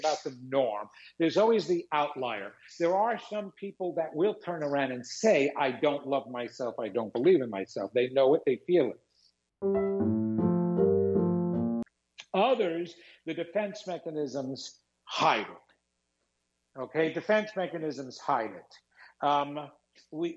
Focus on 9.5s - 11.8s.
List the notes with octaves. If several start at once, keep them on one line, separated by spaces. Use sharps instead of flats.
G3
E5
A2
F3 A3
G2 A#4
F3 A3
A#2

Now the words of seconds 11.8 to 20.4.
Others, the defense mechanisms hide it. Okay, defense mechanisms hide it. Um, we,